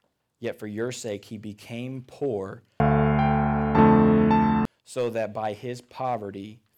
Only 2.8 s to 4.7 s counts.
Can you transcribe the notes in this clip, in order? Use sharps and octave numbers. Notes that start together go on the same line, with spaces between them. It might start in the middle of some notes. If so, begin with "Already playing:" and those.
Already playing: D2 D3 A3 F5
G5
F2 D3 A3 A5
A5